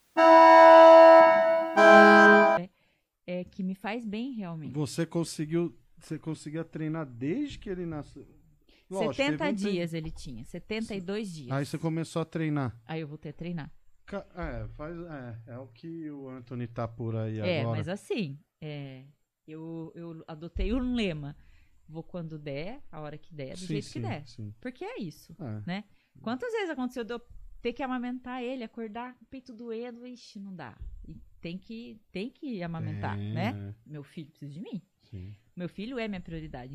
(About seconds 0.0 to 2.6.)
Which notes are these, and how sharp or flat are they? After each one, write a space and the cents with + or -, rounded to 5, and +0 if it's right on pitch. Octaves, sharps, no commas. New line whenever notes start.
E4 -15 F#5 +0 A#5 -30
G#3 +0 E4 -5 G5 +0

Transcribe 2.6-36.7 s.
É, é que me faz bem realmente. Você conseguiu. Você conseguia treinar desde que ele nasceu. Lógico, 70 teve um tempo- dias ele tinha, 72 dias. Aí você começou a treinar. Aí eu voltei a treinar. É, faz, é, é o que o Anthony tá por aí É, agora. mas assim, é, eu, eu adotei um lema. Vou quando der, a hora que der, do Sim, jeito sim, que der. sim. Porque é isso, É. né? Quantas vezes aconteceu de eu ter que amamentar ele, acordar com o peito doendo, ixi, não dá. E tem que, tem que amamentar, É, né? Meu filho precisa de mim. Meu filho é minha prioridade.